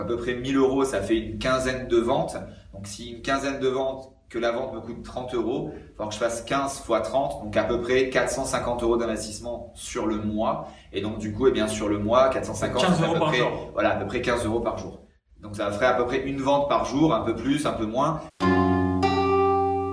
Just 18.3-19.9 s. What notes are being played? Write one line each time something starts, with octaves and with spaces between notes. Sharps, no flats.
F#2 F4
G4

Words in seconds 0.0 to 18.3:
peu près 1000 euros ça fait une quinzaine de ventes. Donc si une quinzaine de ventes que la vente me coûte 30 euros, il faut que je fasse 15 fois 30, donc à peu près 450 euros d'investissement sur le mois. Et donc du coup, eh bien sur le mois, 450, 15 euros à peu par près, jour. voilà, à peu près 15 euros par jour. Donc ça ferait à peu près une vente par jour, un peu plus, un peu moins.